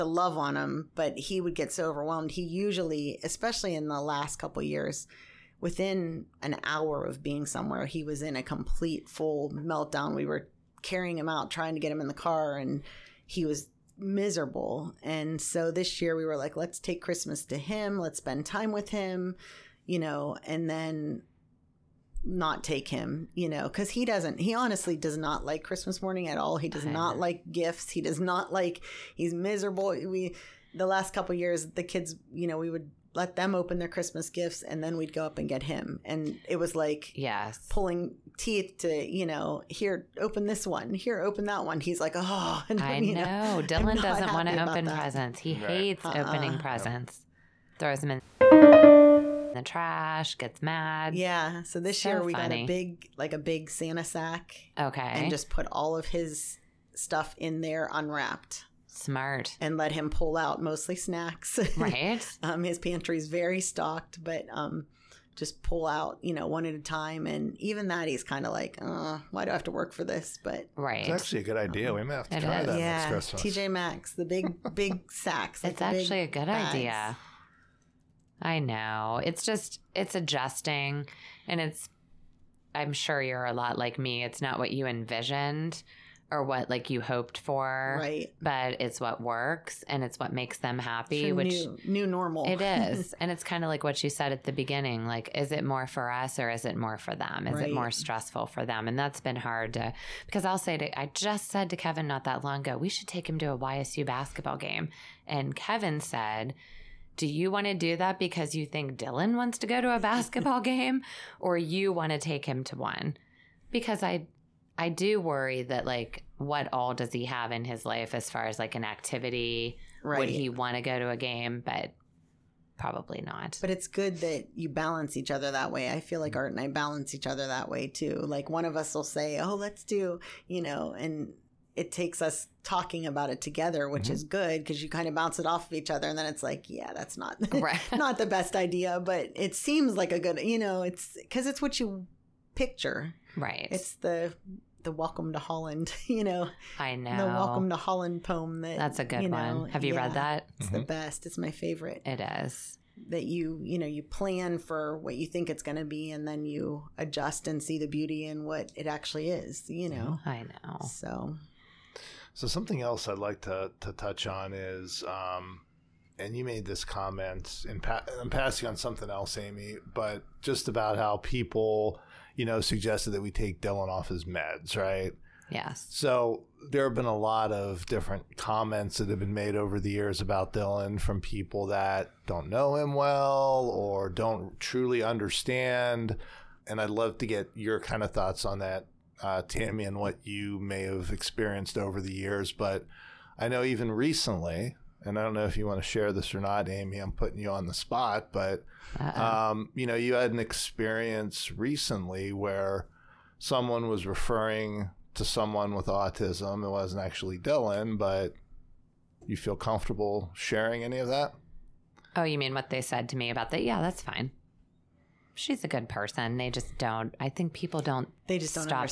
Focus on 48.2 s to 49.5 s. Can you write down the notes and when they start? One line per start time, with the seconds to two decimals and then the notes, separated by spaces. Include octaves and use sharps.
48.41 C5
48.51 D#4
48.62 D4
48.72 D#5
48.83 D4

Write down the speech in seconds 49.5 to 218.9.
the trash, gets mad. yeah so this So year we got a big like a big santa sack Okay. and just put all of his stuff in there unwrapped Smart. and let him pull out mostly snacks Right? um, his pantry's very stocked but um just pull out you know one at a time and even that he's kind of like uh, why do i have to work for this but Right. It's actually a good idea. We may have to It try is. that yeah, next Christmas. TJ Maxx, the big big sacks. like It's actually a good bags. idea. I know. It's just it's adjusting and it's I'm sure you're a lot like me. It's not what you envisioned or what like you hoped for. Right. But it's what works and it's what makes them happy, which new new normal. it is. and it's kind of like what you said at the beginning. Like, is it more for us or is it more for them? Is Right. it more stressful for them? And that's been hard to, because I'll say to, I just said to Kevin not that long ago, we should take him to a YSU basketball game. And Kevin said, do you want to do that because you think Dylan wants to go to a basketball game or you want to take him to one? Because I, I do worry that like what all does he have in his life as far as like an activity? Would he want to go to a game? But probably not. But it's good that you balance each other that way. I feel like Art and I balance each other that way too. Like one of us will say, "Oh, let's do," you know, and it takes us talking about it together, which Mm-hmm. is good because you kind of bounce it off of each other, and then it's like, yeah, that's not Right. not the best idea, but it seems like a good, you know, it's because it's what you picture. right. It's the the Welcome to Holland, you know, I know. the Welcome to Holland poem. That That's a good you know, one. Have you read that? It's the best. It's my favorite. It is. that you you know you plan for what you think it's going to be and then you adjust and see the beauty in what it actually is you know I know. so So something else I'd like to, to touch on is, um, and you made this comment in pa- I'm passing on something else, Amy, but just about how people, you know, suggested that we take Dylan off his meds, right? Yes. So there have been a lot of different comments that have been made over the years about Dylan from people that don't know him well or don't truly understand. And I'd love to get your kind of thoughts on that, uh, Tammy, and what you may have experienced over the years. But I know even recently, and I don't know if you want to share this or not, Amy, I'm putting you on the spot, but um, you know, you had an experience recently where someone was referring to someone with autism. It wasn't actually Dylan, but you feel comfortable sharing any of that? Oh, you mean what they said to me about that? Yeah, that's fine. She's a good person. They just don't. I think people don't. They just don't stop